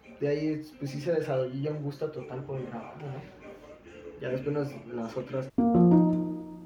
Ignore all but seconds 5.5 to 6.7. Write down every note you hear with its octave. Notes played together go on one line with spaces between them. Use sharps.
A#3
F3
D#4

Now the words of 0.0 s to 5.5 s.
de ahí, pues sí se desarrolló un gusto total por el grabado, ¿no? Ya después nos- las otras